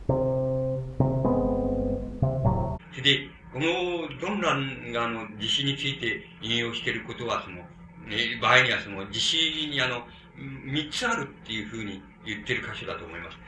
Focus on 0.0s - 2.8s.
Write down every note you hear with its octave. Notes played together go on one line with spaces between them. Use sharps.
C3
C3
G1 G#3 B3 C4
C3
D1 A2 C3 F#3